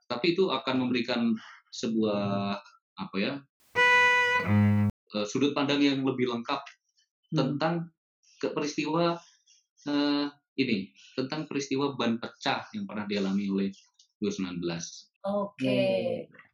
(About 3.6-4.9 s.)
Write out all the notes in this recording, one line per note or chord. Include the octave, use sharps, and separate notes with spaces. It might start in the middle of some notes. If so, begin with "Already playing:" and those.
B4
G#2